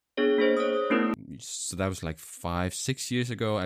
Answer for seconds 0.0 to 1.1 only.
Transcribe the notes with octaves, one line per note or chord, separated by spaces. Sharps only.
B3 D4 G#4 C#5
A#3 G#4 C5
C#5 D#6
A3 B3 C#4 E4 A#4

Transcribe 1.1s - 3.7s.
so that was like five six years ago. I